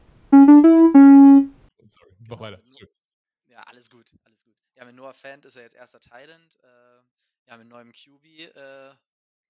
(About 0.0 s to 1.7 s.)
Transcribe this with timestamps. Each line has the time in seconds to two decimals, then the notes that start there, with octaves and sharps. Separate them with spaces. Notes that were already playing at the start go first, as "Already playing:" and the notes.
0.32 C#4
0.48 D4
0.64 E4
0.94 C#4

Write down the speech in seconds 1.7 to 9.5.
sorry. Mach Genau, weiter. mit Sorry. Ja, alles gut, alles gut. Ja, mit Noah Fant ist er jetzt erster Thailand. Äh, ja, mit neuem QB äh,